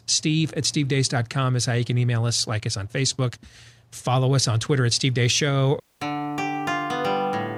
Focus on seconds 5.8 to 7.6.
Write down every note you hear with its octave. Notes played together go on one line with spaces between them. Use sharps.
D3
G4
F4
B3
G3
A2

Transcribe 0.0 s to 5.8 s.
Steve at stevedeace.com is how you can email us, like us on Facebook, follow us on Twitter at Steve Deace Show.